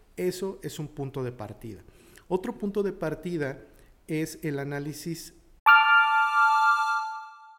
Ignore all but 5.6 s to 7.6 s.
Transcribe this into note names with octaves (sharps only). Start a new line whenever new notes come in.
A5 D6 F6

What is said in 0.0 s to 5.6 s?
eso es un punto de partida. Otro punto de partida es el análisis